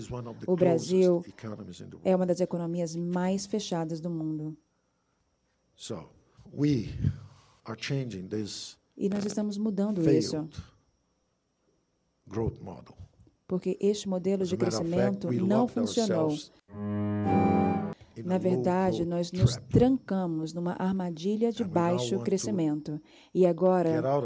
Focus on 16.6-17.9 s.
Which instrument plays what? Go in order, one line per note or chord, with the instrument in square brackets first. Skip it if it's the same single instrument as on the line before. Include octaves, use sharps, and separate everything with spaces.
[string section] G#2
[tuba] F#2 [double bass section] E3 G3 G#3 [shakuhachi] G5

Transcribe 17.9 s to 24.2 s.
Na verdade, nós nos trancamos numa armadilha de baixo crescimento. E agora